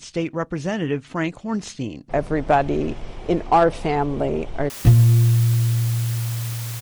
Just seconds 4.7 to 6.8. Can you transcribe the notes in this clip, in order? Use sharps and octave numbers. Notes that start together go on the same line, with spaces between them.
A#2 F4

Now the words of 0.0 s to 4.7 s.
state representative Frank Hornstein. Everybody in our family are